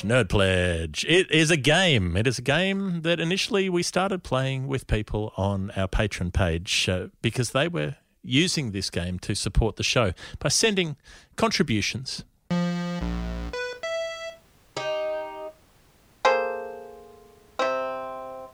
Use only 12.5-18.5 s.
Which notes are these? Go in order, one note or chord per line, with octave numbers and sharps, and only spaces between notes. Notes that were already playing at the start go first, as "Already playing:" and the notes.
F3
A#1
B4
E5
D#4 G4
A#3 G#4 A4 C5
C3 C4